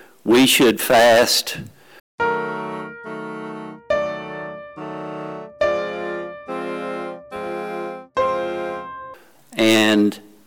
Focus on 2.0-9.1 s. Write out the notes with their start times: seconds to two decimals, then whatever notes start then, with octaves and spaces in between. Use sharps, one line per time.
2.19 D#3 F#3 A3 A#4
3.05 D#3 F#3 A3
3.90 D#3 F#3 A3 D5
4.76 D#3 F#3 A3
5.61 F3 G#3 C4 F4 D5
6.47 F3 G#3 C4 F4
7.32 F3 G#3 C4 F4
8.17 F3 G#3 C4 F4 C5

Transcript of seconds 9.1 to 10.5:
and